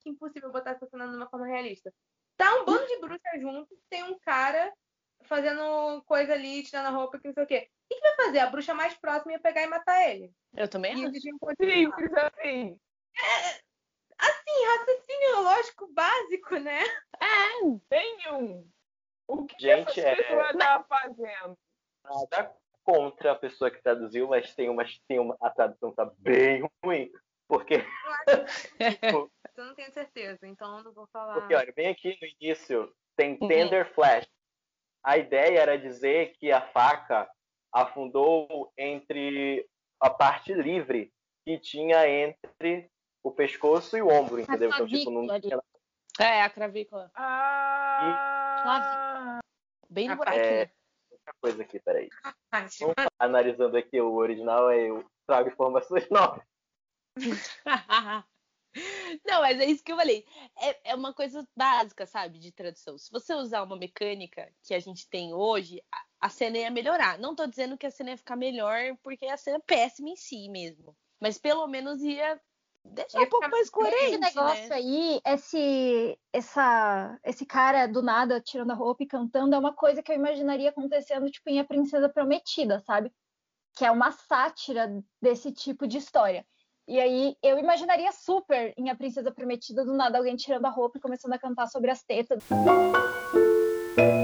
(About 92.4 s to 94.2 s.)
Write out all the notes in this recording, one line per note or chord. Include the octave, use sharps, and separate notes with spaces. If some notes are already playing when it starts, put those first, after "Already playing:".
G#2 G5
F#4 F5 C#6
B4 C#6 F#6
F4 A4
A#2 B4 D5 E5 D#7